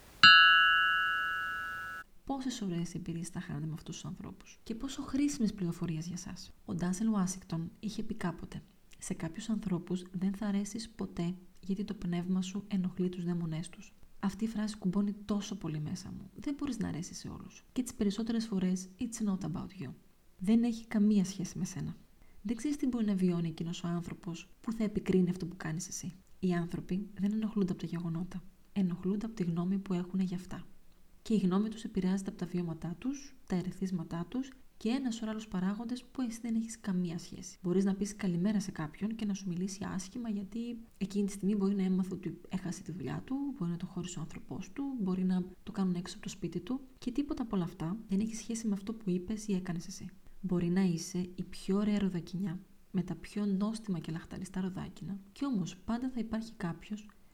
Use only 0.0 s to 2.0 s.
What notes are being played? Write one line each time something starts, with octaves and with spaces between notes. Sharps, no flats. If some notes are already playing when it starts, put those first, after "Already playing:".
E6 F#6 G#6 F7 F#7